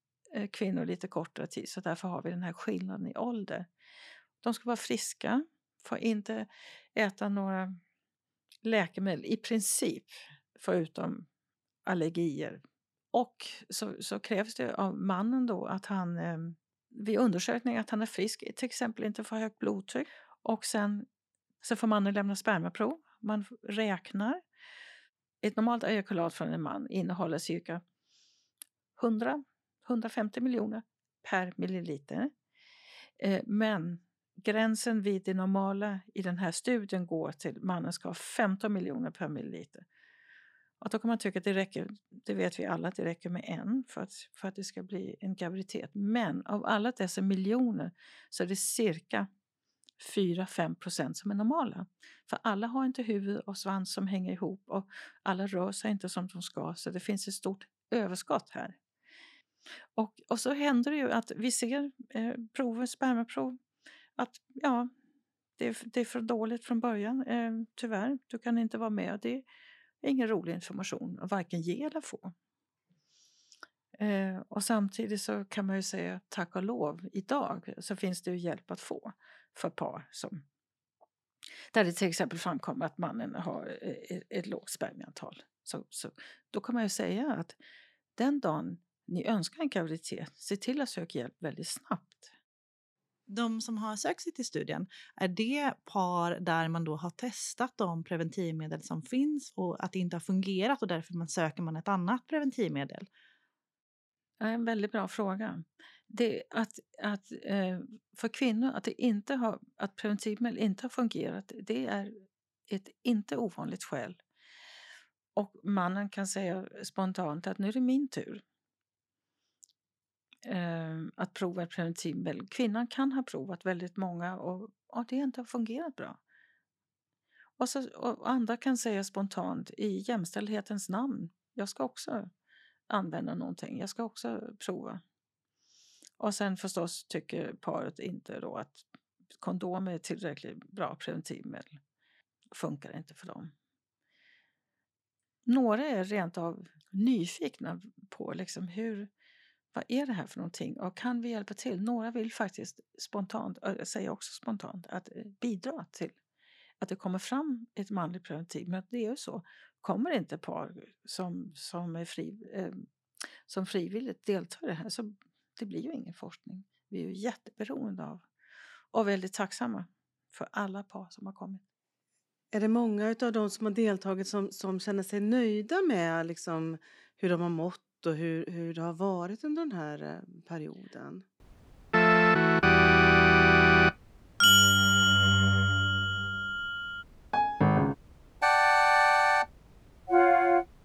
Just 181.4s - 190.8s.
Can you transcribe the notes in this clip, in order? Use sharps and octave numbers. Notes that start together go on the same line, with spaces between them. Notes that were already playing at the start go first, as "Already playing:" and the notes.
F3 A3 A4 E5
E3 A3 F#4
E2 G3 F#4 D5 F#5 D#6
G2 F6 F#7
G#5
G#1
C#2
D5 F#5 G5 A5
F4 C#5 F#5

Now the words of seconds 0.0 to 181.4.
eh, kvinnor lite kortare tid så därför har vi den här skillnaden i ålder. De ska vara friska, får inte äta några läkemedel i princip förutom allergier. Och så, så krävs det av mannen då att han eh, vid undersökning att han är frisk, till exempel inte får högt blodtryck. Och sen så får mannen lämna spermaprov. Man räknar. Ett normalt ejakulat från en man innehåller cirka 100-150 miljoner per milliliter. Eh, men gränsen vid det normala i den här studien går till mannen ska ha 15 miljoner per milliliter. Och då kan man tycka att det räcker, det vet vi alla, att det räcker med en för att, för att det ska bli en graviditet. Men av alla dessa miljoner så är det cirka 4-5 procent som är normala. För alla har inte huvud och svans som hänger ihop och alla rör sig inte som de ska så det finns ett stort överskott här. Och, och så händer det ju att vi ser eh, prover, spermaprov, att ja, det är, det är för dåligt från början. Eh, tyvärr, du kan inte vara med. Det är ingen rolig information att varken ge eller få. Eh, och samtidigt så kan man ju säga tack och lov idag så finns det ju hjälp att få för par som där det till exempel framkommer att mannen har eh, ett, ett lågt spermieantal. Så, så, då kan man ju säga att den dagen ni önskar en graviditet, se till att söka hjälp väldigt snabbt. De som har sökt sig till studien, är det par där man då har testat de preventivmedel som finns och att det inte har fungerat och därför man söker man ett annat preventivmedel? En väldigt bra fråga. Det att, att, eh, för kvinnor att, det inte har, att preventivmedel inte har fungerat, det är ett inte ovanligt skäl. Och mannen kan säga spontant att nu är det min tur eh, att prova ett preventivmedel. Kvinnan kan ha provat väldigt många och, och det inte har fungerat bra. Och, så, och andra kan säga spontant i jämställdhetens namn, jag ska också använda någonting, jag ska också prova. Och sen förstås tycker paret inte då att kondom är tillräckligt bra preventivmedel. Funkar inte för dem. Några är rent av nyfikna på liksom hur, vad är det här för någonting och kan vi hjälpa till? Några vill faktiskt spontant, jag säger också spontant, att eh, bidra till att det kommer fram ett manligt preventiv. Men det är ju så, kommer inte par som, som, är fri, eh, som frivilligt deltar i det här så det blir ju ingen forskning. Vi är ju jätteberoende av och väldigt tacksamma för alla par som har kommit. Är det många av de som har deltagit som, som känner sig nöjda med liksom, hur de har mått och hur, hur det har varit under den här eh, perioden?